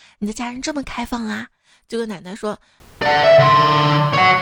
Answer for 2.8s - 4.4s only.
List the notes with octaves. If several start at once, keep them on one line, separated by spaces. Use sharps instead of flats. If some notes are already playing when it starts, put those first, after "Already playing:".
D5 F#5
E5
D3 C6
C#5 F#5